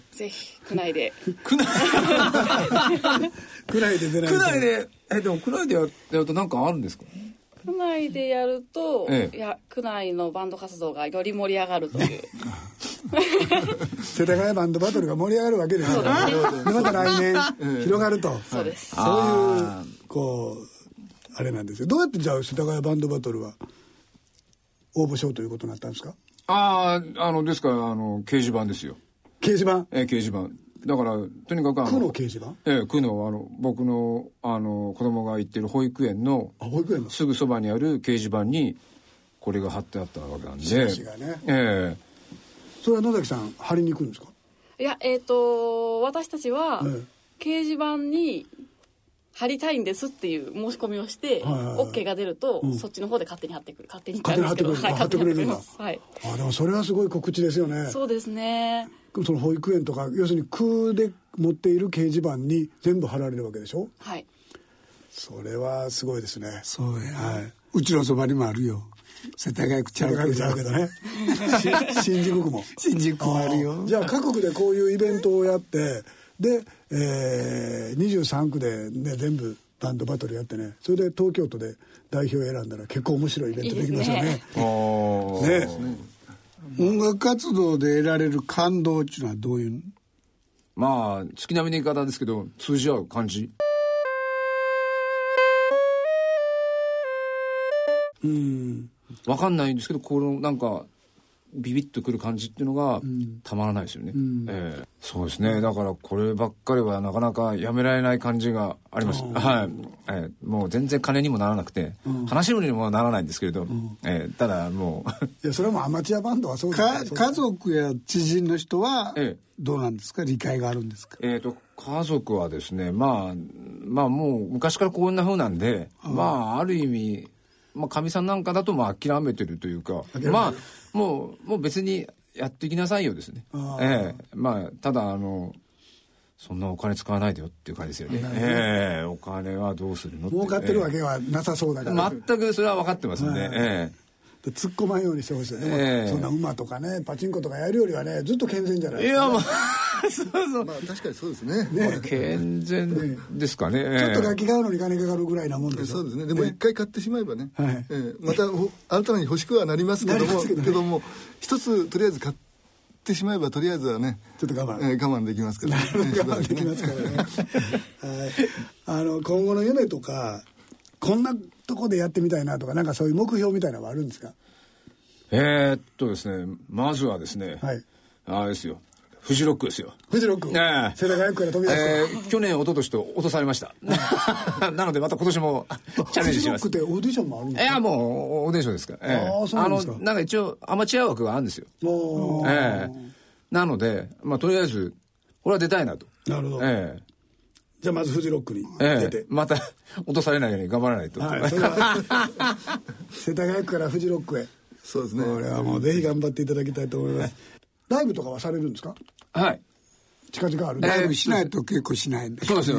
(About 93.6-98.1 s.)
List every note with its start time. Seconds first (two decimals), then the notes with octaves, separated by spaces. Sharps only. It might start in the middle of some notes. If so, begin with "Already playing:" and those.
Already playing: D5
94.05 C5
95.37 C5
95.71 C#5
96.05 D#5
96.37 D5
97.04 C5
97.71 D5
97.88 D5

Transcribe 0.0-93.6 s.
ぜひ区内で。区内。区内で出ない区内でえでも区内でやると何かあるんですか？区内でやると、ええ、いや区内のバンド活動がより盛り上がるという。世田谷バンドバトルが盛り上がるわけです。よ、ね、また来年広がると、そうです。そういうこうあれなんですよ。どうやってじゃあ世田谷バンドバトルは応募しようということになったんですか？あああのですからあの掲示板ですよ掲示板？えー、掲示板。だから、とにかくあの、区の掲示板？ええー、区の、あの、僕の、あの、子供が行ってる保育園の、あ、保育園の？すぐそばにある掲示板に、これが貼ってあったわけなんで。がね。ええ。ー、それは野崎さん、貼りに行くんですか？いや、えっ、ー、と、私たちは、掲示板に 貼りたいんですっていう申し込みをして、はいはいはい、OK が出ると、うん、そっちの方で勝手に貼ってくる勝手に勝手に貼ってくる、はい、貼ってくれるんだ、はい、あでもそれはすごい告知ですよね。そうですねその保育園とか要するに空で持っている掲示板に全部貼られるわけでしょ？はい。それはすごいですね。そうや、はい、うちのそばにもあるよ。世田谷区ちゃうけどね。新宿区も。新宿区もあるよ。じゃあ各区でこういうイベントをやって で、えー、23区でね全部バンドバトルやってね。それで東京都で代表選んだら結構面白いイベントできますよね。ね。ね音楽活動で得られる感動っていうのはどういうまあ月並みの言い方ですけど通じ合う感じ。